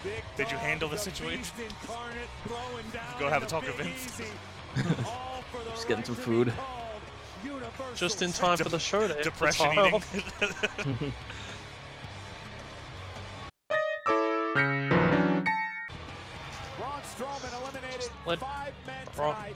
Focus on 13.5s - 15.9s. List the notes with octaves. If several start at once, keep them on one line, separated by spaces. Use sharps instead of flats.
D5 D#5 D#6 A6 A#6
E4 A4 C#5 D6 E6
C#3 F6 G6 A#6 B6 C#7
A#1 F#2 D#3 F3 B4
E3 F#3 C#4 D4
A5 A#6 C#7